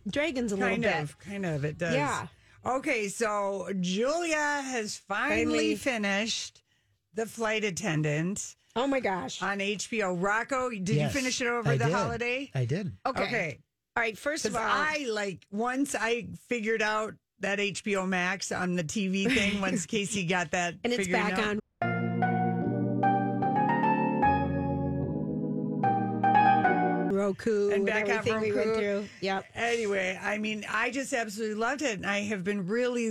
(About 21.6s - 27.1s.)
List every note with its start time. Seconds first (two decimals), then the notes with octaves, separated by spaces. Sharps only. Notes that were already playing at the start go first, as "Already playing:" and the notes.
21.81 A#2 F3 A#3 F5
22.22 F#5
22.62 B2 G3 A#3 D4
23.03 G5
23.42 D3 F#3 A3 C4 G5
23.56 G#5
23.69 A#5
23.83 A5
24.22 E2 C#3 F#3 A#3 C#4 G#5
25.03 C3 D#3 G#3 B3
25.83 A#2 G3 A#3 D#4 G5
26.24 G5
26.35 G#5
26.46 G5
26.64 F3 A#3 D4 F#4 F#5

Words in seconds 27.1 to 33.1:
Roku And and back on everything we went Roku. through. Yep. Anyway, I mean, I just absolutely loved it, and I have been really